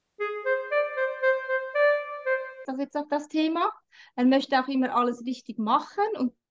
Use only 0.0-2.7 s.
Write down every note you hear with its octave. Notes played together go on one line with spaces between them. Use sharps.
G#4
C5
D5
C5
C5
C5
D5
C5